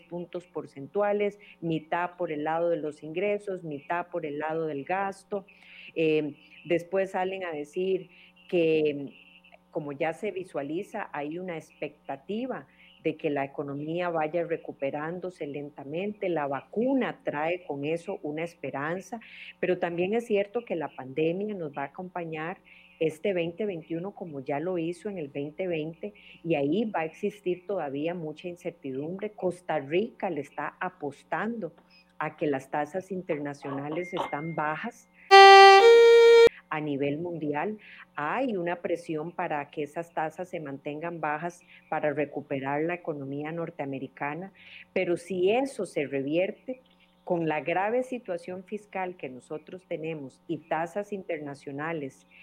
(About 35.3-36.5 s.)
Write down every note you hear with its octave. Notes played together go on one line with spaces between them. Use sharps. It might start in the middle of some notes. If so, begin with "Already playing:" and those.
Already playing: G4
A#4